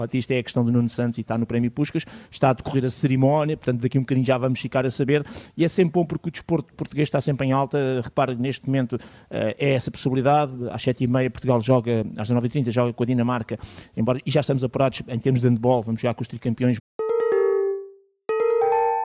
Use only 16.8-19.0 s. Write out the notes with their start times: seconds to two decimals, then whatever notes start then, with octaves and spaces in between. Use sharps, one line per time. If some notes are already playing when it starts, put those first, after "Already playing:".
16.99 A4
17.09 A#4
17.20 A4
17.32 G4
18.29 A4
18.40 A#4
18.50 A#4
18.62 G5
18.72 A5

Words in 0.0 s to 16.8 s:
Batista, é a questão do Nuno Santos e está no prémio Puscas, está a decorrer a cerimónia, portanto daqui um bocadinho já vamos ficar a saber, e é sempre bom porque o desporto português está sempre em alta. Repare, neste momento é essa possibilidade. Às 7h30 Portugal joga, às 9h30 joga com a Dinamarca, embora, e já estamos apurados em termos de handball, vamos jogar com os tricampeões